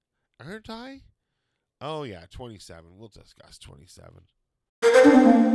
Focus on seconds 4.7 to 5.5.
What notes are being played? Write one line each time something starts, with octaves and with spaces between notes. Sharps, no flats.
A#4
C5
D4
C4
A#3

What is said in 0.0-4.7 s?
Aren't I? Oh yeah, 27. We'll discuss 27.